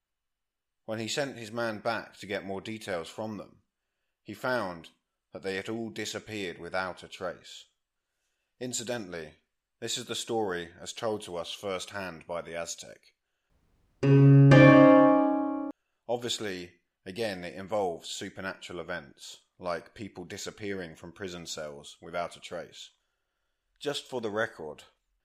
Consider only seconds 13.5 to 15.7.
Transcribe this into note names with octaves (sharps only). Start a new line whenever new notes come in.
C#3
C#4 D#4 C5 D5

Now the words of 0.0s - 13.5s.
When he sent his man back to get more details from them, he found that they had all disappeared without a trace. Incidentally, this is the story as told to us firsthand by the Aztec.